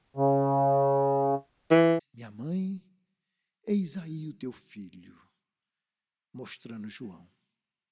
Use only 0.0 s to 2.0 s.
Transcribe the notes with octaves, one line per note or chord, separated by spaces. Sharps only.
C#3
E3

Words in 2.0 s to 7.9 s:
Minha mãe Eis aí o teu filho, mostrando João.